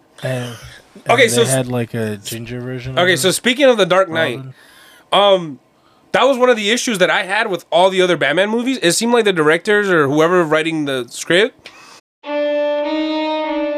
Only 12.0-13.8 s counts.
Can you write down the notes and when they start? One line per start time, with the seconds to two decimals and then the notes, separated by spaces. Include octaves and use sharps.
12.24 D4
12.84 D#4
13.46 D4